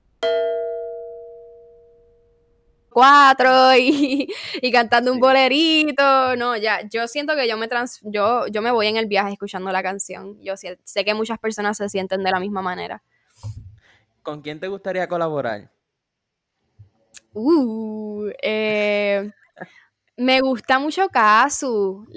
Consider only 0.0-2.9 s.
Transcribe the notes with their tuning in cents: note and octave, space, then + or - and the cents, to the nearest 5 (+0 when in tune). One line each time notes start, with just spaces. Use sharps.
A#4 +20 E5 +10